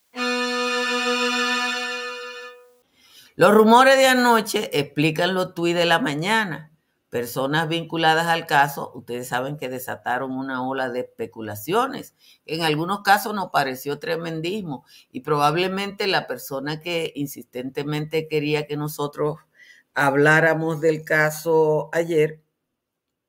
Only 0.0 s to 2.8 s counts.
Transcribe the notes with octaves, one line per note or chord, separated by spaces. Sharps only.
B3 D#6 F6 F#6 A6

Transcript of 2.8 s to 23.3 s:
Los rumores de anoche explican los tuits de la mañana. Personas vinculadas al caso, ustedes saben que desataron una ola de especulaciones. En algunos casos nos pareció tremendismo y probablemente la persona que insistentemente quería que nosotros habláramos del caso ayer